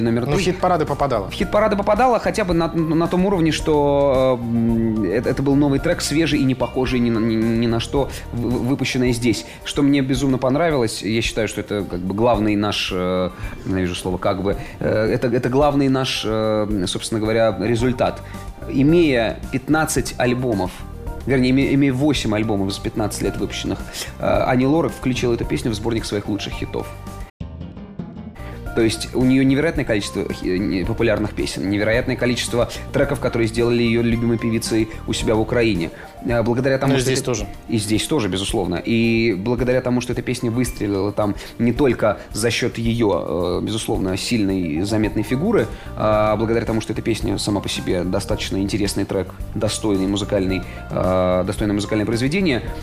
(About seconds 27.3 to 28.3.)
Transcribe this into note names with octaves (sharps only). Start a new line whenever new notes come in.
D#2 C3
E2 G2 D#3 F3
G#1 G3 G#3
E3 G#3 A#3 B3
E2 A#2 G#3 A3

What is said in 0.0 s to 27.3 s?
номером три. Ну, в хит-парады попадала. В хит-парады попадала хотя бы на, на том уровне, что э, это был новый трек, свежий и не похожий ни на, ни, ни на что, выпущенное здесь. Что мне безумно понравилось, я считаю, что это как бы главный наш, э, ненавижу слово как бы, э, это, это главный наш, собственно говоря, результат. Имея 15 альбомов вернее, имея 8 альбомов за 15 лет выпущенных, Ани Лорак включила эту песню в сборник своих лучших хитов.